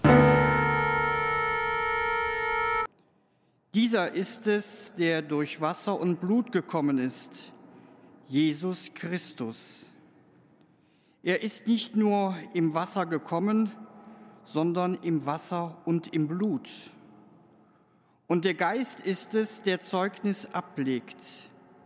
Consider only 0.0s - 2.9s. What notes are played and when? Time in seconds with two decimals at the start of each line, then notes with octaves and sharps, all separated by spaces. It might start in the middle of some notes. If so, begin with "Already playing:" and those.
0.05 D2 B3 A4 A#4